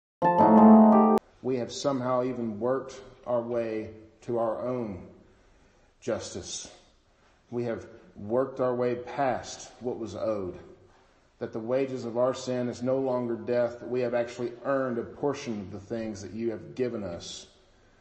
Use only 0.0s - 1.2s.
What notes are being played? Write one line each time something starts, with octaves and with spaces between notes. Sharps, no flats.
F3 A5
A2 D#4 F#4
G#3 A3
G4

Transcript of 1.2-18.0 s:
we have somehow even worked our way to our own justice. We have worked our way past what was owed. That the wages of our sin is no longer death, that we have actually earned a portion of the things that you have given us.